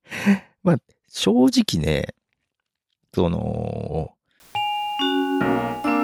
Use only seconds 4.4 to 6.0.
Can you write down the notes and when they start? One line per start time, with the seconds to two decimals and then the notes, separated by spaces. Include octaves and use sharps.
4.55 G#5 F7
4.99 C#4 F#4
5.41 B1 A#3
5.84 A#3 C4 D4 E6